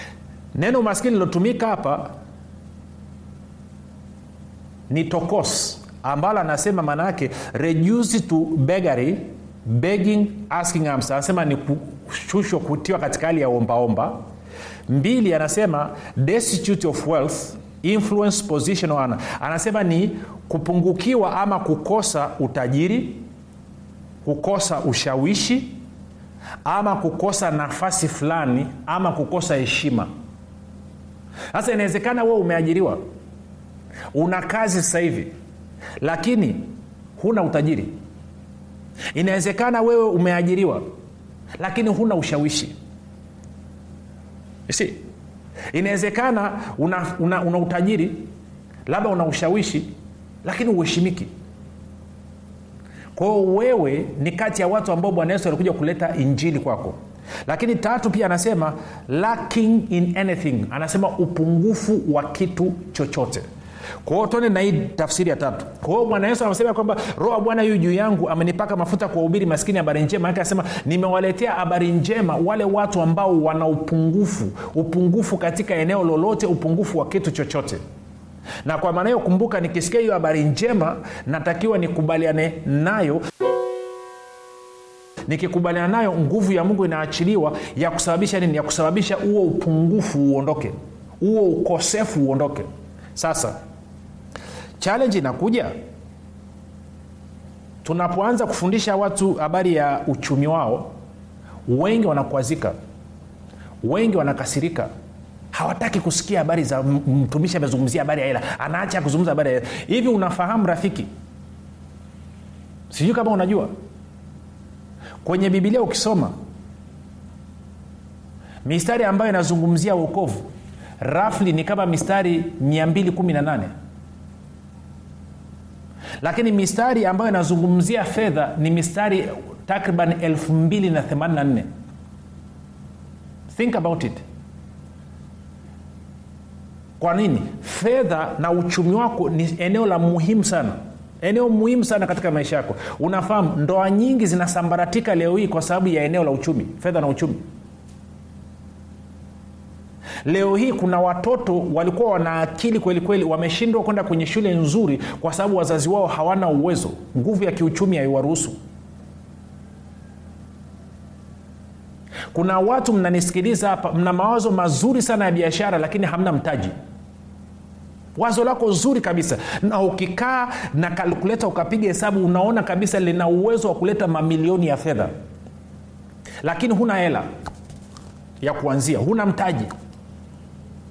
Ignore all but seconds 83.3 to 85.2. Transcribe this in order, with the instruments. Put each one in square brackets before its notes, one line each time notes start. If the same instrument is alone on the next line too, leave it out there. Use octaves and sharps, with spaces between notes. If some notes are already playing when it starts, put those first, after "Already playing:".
[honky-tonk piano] F#4 B4 C5